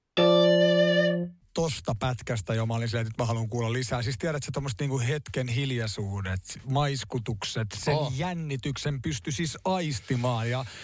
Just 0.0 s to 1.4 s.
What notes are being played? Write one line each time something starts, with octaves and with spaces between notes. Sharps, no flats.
F3 D5